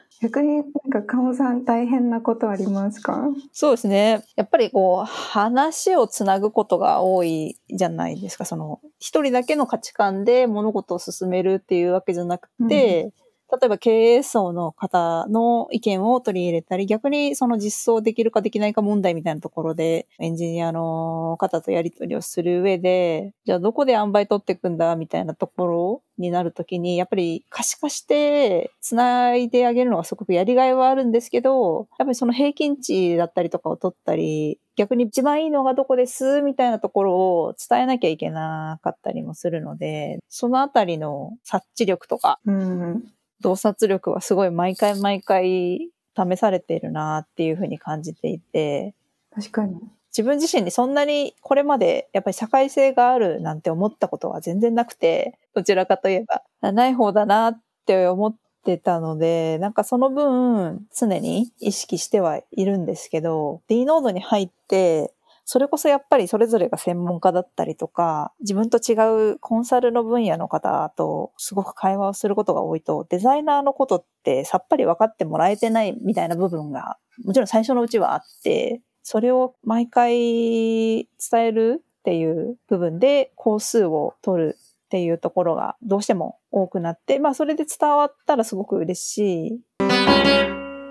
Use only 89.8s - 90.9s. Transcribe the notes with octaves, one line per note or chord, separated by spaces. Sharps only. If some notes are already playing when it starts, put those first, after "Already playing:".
Already playing: G3 C4
B3
C#2 C#4
C#4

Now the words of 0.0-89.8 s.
逆になんか、かおさん大変なことありますか？そうですね。やっぱりこう、話をつなぐことが多いじゃないですか。その、一人だけの価値観で物事を進めるっていうわけじゃなくて、例えば経営層の方の意見を取り入れたり、逆にその実装できるかできないか問題みたいなところで、エンジニアの方とやり取りをする上で、じゃあどこで塩梅取っていくんだみたいなところになるときに、やっぱり可視化して繋いであげるのがすごくやりがいはあるんですけど、やっぱりその平均値だったりとかを取ったり、逆に一番いいのがどこですみたいなところを伝えなきゃいけなかったりもするので、そのあたりの察知力とか、うん。洞察力はすごい毎回毎回試されているなっていうふうに感じていて、確かに。自分自身にそんなにこれまでやっぱり社会性があるなんて思ったことは全然なくて、どちらかといえ ばない方だなって思ってたので、なんかその分常に意識してはいるんですけど、D ノードに入って、それこそやっぱりそれぞれが専門家だったりとか、自分と違うコンサルの分野の方とすごく会話をすることが多いと、デザイナーのことってさっぱり分かってもらえてないみたいな部分が、もちろん最初のうちはあって、それを毎回伝えるっていう部分で工数を取るっていうところがどうしても多くなって、まあそれで伝わったらすごく嬉しい